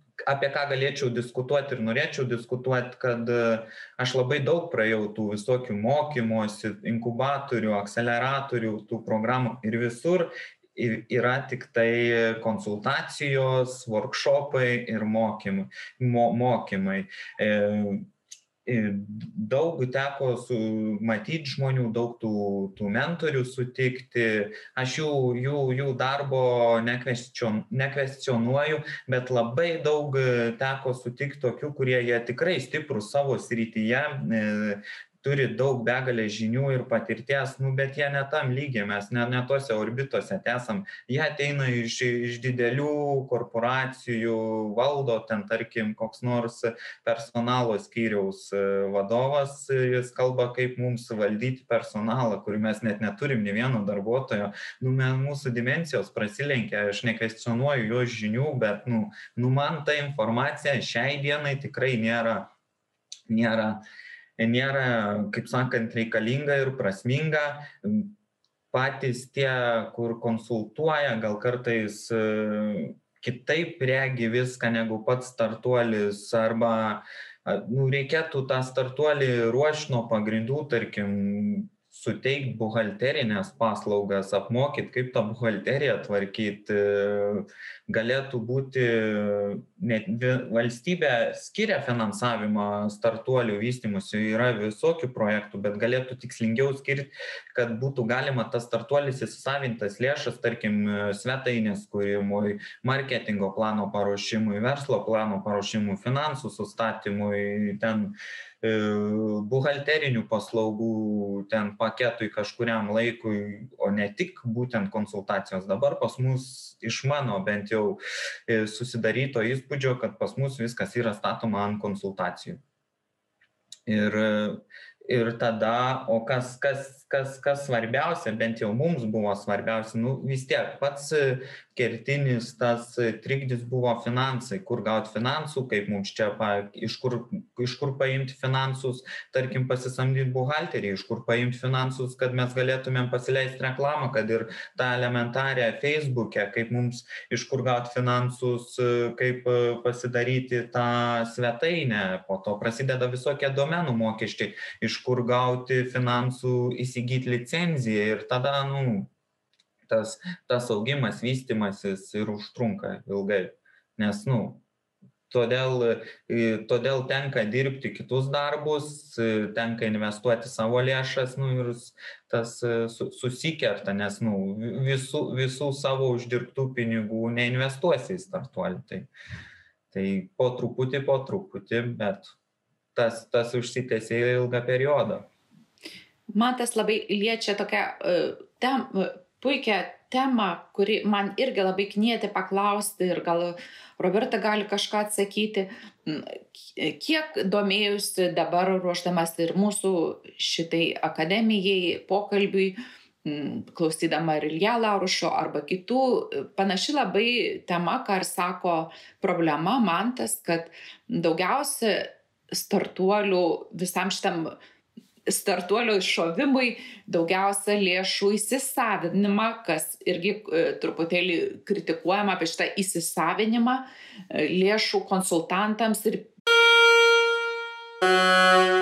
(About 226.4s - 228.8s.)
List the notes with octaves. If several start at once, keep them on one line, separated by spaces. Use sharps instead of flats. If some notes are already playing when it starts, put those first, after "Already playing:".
A#4
F#3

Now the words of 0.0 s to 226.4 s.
apie ką galėčiau diskutuoti ir norėčiau diskutuoti, kad e, aš labai daug praėjau tų visokių mokymosi, inkubatorių, akceleratorių, tų programų ir visur yra tik tai konsultacijos, workshopai ir mokymai. Mo, mokymai. E, daug teko su, matyti žmonių, daug tų, tų mentorių sutikti. Aš jų, jų, jų darbo nekvestion, nekvestionuoju, bet labai daug teko sutikti tokių, kurie jie tikrai stiprus savo srityje, turi daug begalę žinių ir patirties, nu, bet jie ne tam lygiai, mes ne, ne tose orbitose esam. Jie ateina iš, iš didelių korporacijų, valdo ten, tarkim, koks nors personalo skyriaus e, vadovas, jis kalba, kaip mums valdyti personalą, kurį mes net neturim ne vieno darbuotojo. Nu, man, mūsų dimensijos prasilenkia, aš nekvestionuoju jo žinių, bet, nu, nu, man ta informacija šiai dienai tikrai nėra, nėra nėra, kaip sakant, reikalinga ir prasminga. Patys tie, kur konsultuoja, gal kartais e, kitaip regi viską negu pats startuolis arba nu, reikėtų tą startuolį ruošti nuo pagrindų, tarkim, suteikt buhalterinės paslaugas, apmokyt, kaip tą buhalteriją tvarkyti, galėtų būti, net valstybė skiria finansavimą startuolių vystimusi, yra visokių projektų, bet galėtų tikslingiau skirti, kad būtų galima tas startuolis įsisavintas lėšas, tarkim, svetainės kūrimui, marketingo plano paruošimui, verslo plano paruošimui, finansų sustatymui, ten E, buhalterinių paslaugų ten paketui kažkuriam laikui, o ne tik būtent konsultacijos. Dabar pas mus iš mano bent jau e, susidaryto įspūdžio, kad pas mus viskas yra statoma ant konsultacijų. Ir ir tada o kas kas kas kas svarbiausia bent jau mums buvo svarbiausia nu vis tiek pats kertinis tas trikdis buvo finansai kur gaut finansų kaip mums čia pa iš kur iš kur paimt finansus tarkim pasisamdyt buhalterį iš kur paimt finansus kad mes galėtumėm pasileist reklamą kad ir tą elementarią feisbuke kaip mums iš kur gaut finansus kaip pasidaryti tą svetainę po to prasideda visokie domenų mokesčiai iš iš kur gauti finansų įsigyt licenciją ir tada, nu, tas, tas augimas, vystimasis ir užtrunka ilgai. Nes, nu, todėl, todėl tenka dirbti kitus darbus, tenka investuoti savo lėšas nu, ir tas susikerta, nes nu, visų, visų savo uždirbtų pinigų neinvestuosi į startuolį. Tai, Tai po truputį, po truputį, bet tas, tas užsitęsė ilgą periodą. Man tas labai liečia tokią uh, tem, uh, puikią temą, kuri man irgi labai knieti paklausti ir gal Roberta gali kažką atsakyti. Mm, kiek domėjusi dabar ruoždamas ir mūsų šitai akademijai, pokalbiui, mm, klausydama ir Ilja Laurušo arba kitų, panaši labai tema, ką ir sako problema man tas, kad daugiausia startuolių visam šitam startuolio iššovimui daugiausia lėšų įsisavinimą, kas irgi e, truputėlį kritikuojama apie šitą įsisavinimą e, lėšų konsultantams ir